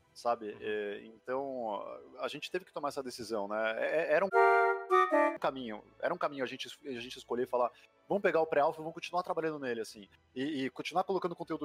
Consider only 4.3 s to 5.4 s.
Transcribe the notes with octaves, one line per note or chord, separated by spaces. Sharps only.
G4 A#4 F5 F6
F#4 D6 D#6
D4 E4 D#5